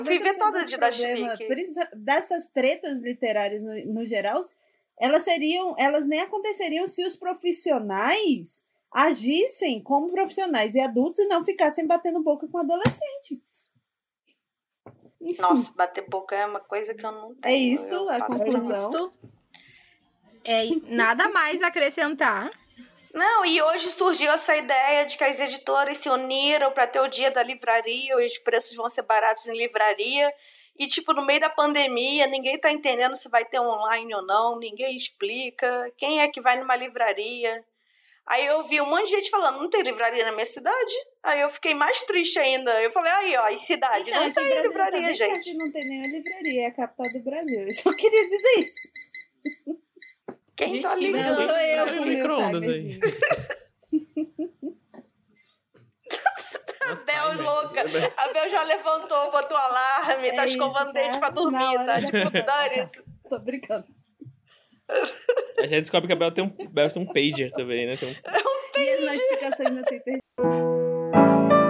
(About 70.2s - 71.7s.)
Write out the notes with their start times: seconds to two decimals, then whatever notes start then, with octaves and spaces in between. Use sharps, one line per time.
70.38 B3
70.43 E3
71.13 A2 E3 G3 C#4 E5
71.50 D5